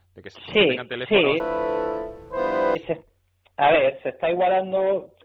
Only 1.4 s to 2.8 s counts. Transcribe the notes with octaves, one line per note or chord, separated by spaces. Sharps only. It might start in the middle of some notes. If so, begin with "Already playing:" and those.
Already playing: D3 F3 A3 E4 A4 B4
G2 F3 B3 E4 B4 C5